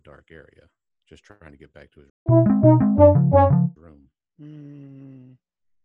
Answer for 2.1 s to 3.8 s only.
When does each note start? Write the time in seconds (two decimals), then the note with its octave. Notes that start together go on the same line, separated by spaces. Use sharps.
2.28 B2 E4
2.46 G#3 C4
2.63 B2 D#4
2.80 G#3 C4
2.98 F#2 D4
3.15 C#3 F3
3.33 F#2 C#4
3.50 C#3 F3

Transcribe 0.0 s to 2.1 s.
dark area, just trying to get back to his